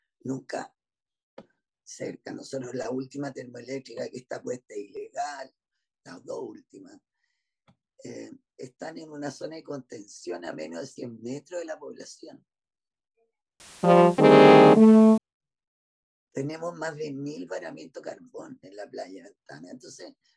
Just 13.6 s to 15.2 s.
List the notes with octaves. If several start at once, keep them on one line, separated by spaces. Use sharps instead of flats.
F3 G3
D3 D#3 G3 A3 C4 G#4
A3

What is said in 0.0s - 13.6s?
nunca cerca. Nosotros la última termoeléctrica que está puesta ilegal, las dos últimas, eh, están en una zona de contención a menos de 100 metros de la población.